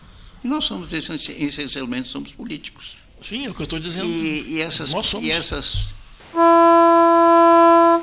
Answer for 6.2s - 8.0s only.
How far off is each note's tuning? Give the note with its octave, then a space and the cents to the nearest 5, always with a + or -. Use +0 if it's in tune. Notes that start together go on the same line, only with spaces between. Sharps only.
E4 +35